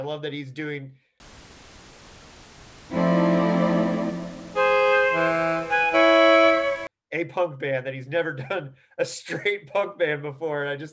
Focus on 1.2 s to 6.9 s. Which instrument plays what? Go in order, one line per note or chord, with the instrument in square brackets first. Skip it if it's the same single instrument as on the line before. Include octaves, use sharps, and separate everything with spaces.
[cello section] F3 A3 C4 D#4 E4 D5
[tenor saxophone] G#4 [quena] C5
[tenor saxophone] E3
[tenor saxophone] B4 [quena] G#5
[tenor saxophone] E4 [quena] C#5